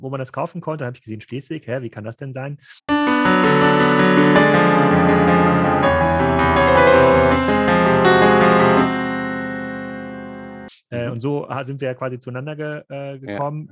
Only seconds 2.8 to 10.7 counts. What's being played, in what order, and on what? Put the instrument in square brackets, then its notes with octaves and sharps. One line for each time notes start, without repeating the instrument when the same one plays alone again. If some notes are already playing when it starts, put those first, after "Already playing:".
[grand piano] D4
B3
F#3
D3
D4
B3
F#3
D3
G#3 D5
F3
C#3
F2
G#3
F3
C#3
F2
E2 C#5
E3
C3
E2
E2 C#5
C5
E3 B4
C5
C3
E2
C4
G#3
F3
C3
C4 F#4
G#3
F3
C3
C4